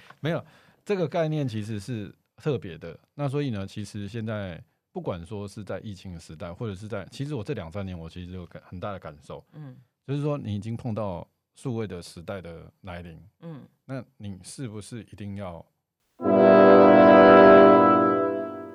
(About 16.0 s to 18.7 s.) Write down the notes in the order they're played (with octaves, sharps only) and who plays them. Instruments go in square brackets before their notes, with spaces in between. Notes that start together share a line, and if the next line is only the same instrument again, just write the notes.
[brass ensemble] G2 A#2 B3 E4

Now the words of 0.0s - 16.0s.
没有。这个概念其实是特别的，那所以呢，其实现在不管说是在疫情的时代，或者是在，其实我这两三年我其实有感很大的感受，嗯，就是说你已经碰到数位的时代的来临，嗯，那你是不是一定要